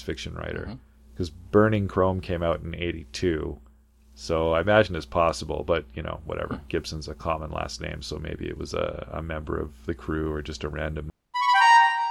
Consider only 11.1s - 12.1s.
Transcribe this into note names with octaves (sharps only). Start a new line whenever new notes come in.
B5
C#6
B5
G5
A#5